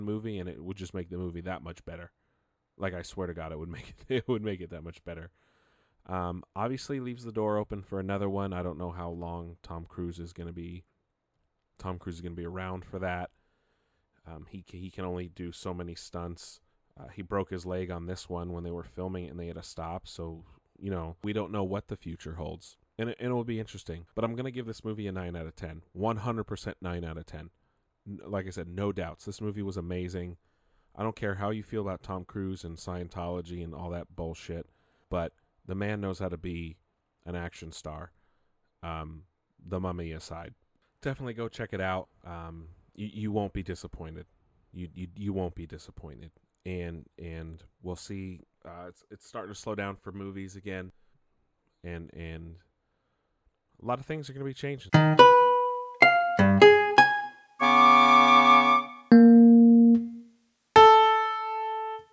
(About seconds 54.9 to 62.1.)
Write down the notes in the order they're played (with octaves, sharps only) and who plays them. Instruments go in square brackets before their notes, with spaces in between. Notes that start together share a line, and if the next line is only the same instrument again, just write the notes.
[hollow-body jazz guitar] D#3
B4
F5
G2
G#4
G#5
[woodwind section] C#3 B3 C#6 D6
[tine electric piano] A#3
[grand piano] A4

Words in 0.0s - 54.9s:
movie and it would just make the movie that much better. Like I swear to God, it would make it, it would make it that much better. Um, obviously leaves the door open for another one. I don't know how long Tom Cruise is going to be. Tom Cruise is going to be around for that. Um, he he can only do so many stunts. Uh, he broke his leg on this one when they were filming it and they had to stop. So you know, we don't know what the future holds. And it, and it will be interesting. But I'm going to give this movie a 9 out of 10. 100% 9 out of 10. Like I said, no doubts. This movie was amazing. I don't care how you feel about Tom Cruise and Scientology and all that bullshit, but the man knows how to be an action star. Um, the mummy aside. Definitely go check it out. Um, you, you won't be disappointed. You, you you won't be disappointed. And and we'll see uh, it's it's starting to slow down for movies again, and and a lot of things are going to be changing.